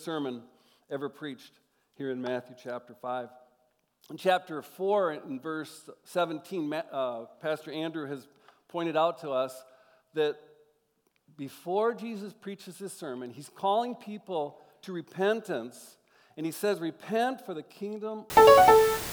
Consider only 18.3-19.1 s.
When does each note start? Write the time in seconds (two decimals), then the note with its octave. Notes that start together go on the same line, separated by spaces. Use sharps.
18.37 A4
18.47 C#5
18.57 F#5
18.68 A4